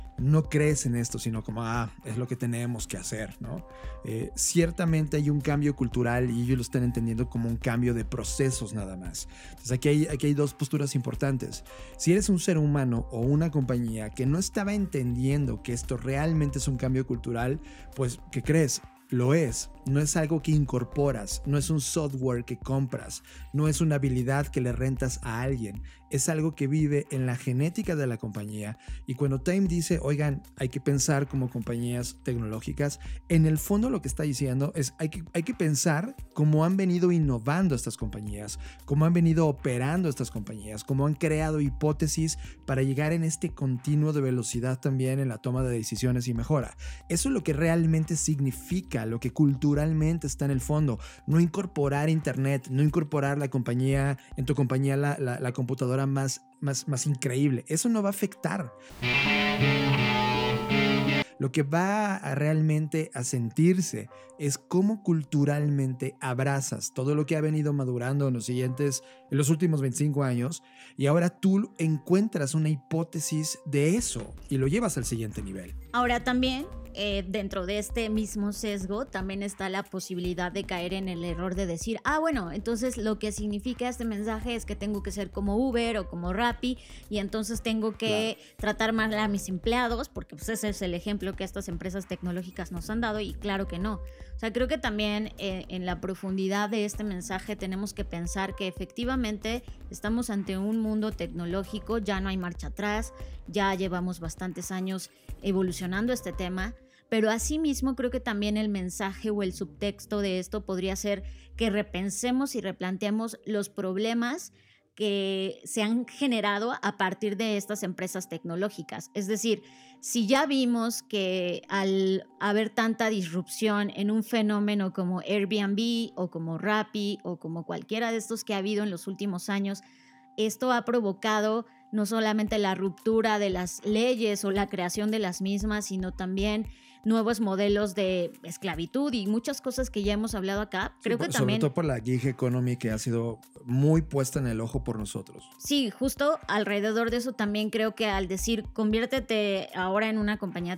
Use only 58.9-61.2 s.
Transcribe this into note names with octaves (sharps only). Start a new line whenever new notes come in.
B2
C#3
D3 G#3
C#3 D4 A4
B2 G#3
D4 A4
C#3 G#3
C#3 D4